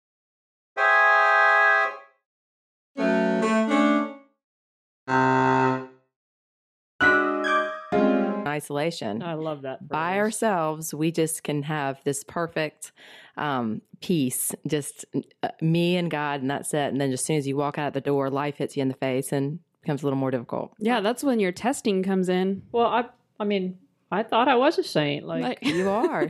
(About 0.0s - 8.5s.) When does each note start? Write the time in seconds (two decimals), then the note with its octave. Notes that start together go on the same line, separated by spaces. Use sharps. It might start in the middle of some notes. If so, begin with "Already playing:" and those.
0.77 G#4 C5 C#5 E5 G5 G#5
2.97 F#3 A3 B3 C#4
3.41 A3
3.68 A3 C#4 D4
5.08 C3
7.01 G#3 D4 F#4 D#5 E6 F#6 B6
7.44 D6 G6 G#6
7.92 G3 G#3 C4 C#4 F4